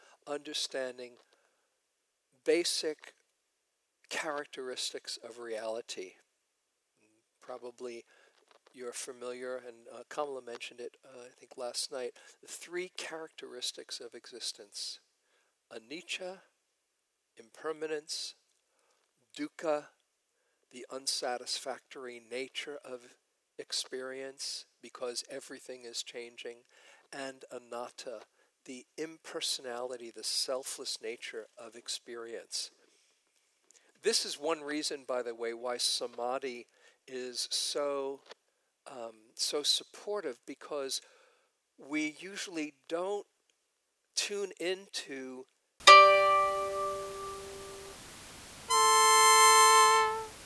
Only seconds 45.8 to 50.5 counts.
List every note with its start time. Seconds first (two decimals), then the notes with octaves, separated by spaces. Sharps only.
45.87 G4 D5
48.71 A4 C6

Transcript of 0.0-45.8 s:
understanding basic characteristics of reality. Probably you're familiar, and uh, Kamala mentioned it, uh, I think, last night. The three characteristics of existence anicca, impermanence, dukkha, the unsatisfactory nature of experience because everything is changing, and anatta, the impersonality, the selfless nature of experience. This is one reason, by the way, why samadhi is so um, so supportive because we usually don't tune into